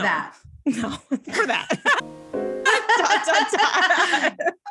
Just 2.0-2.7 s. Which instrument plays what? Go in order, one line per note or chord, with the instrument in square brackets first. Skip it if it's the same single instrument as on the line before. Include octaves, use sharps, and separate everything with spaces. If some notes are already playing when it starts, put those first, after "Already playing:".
Already playing: [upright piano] D#3 A#3 F4 C5 D#5
G#3 C4 F#4 C5